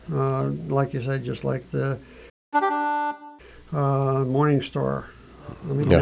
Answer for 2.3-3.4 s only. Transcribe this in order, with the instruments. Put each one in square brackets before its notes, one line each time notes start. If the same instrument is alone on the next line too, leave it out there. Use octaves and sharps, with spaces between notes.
[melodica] D4
G4
D4